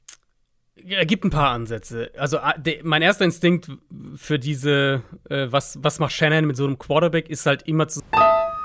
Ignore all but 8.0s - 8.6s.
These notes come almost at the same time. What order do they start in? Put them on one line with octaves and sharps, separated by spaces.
A5 D#6 E5